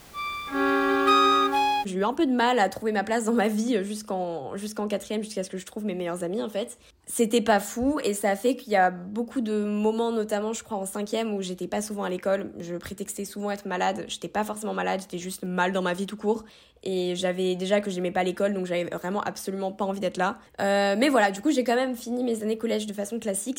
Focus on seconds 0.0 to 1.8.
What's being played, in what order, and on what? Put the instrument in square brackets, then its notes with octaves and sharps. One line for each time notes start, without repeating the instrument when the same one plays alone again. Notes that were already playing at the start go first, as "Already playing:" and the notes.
[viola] D6
C#4 G4
[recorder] D#6
G#5